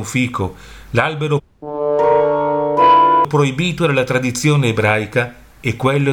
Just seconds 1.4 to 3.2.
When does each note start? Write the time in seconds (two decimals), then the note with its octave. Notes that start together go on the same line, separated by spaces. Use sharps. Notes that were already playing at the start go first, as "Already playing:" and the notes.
1.64 D3
1.99 A#4 C#6
2.77 E4 F4 B4